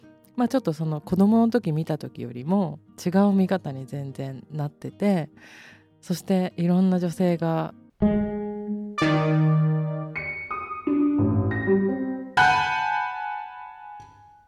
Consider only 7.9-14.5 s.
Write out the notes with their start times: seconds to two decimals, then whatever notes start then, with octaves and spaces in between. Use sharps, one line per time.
8.02 G#3
8.98 D#3 D5
10.16 C#7
10.51 D#6
10.87 D4
11.18 A1
11.51 A#6
11.67 G3
11.89 C4
12.37 F#5 G#5 A5 B5 F#6 G6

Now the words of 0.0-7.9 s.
まあ、ちょっとその子供の時見た時よりも違う見方に全然なっててそしていろんな女性が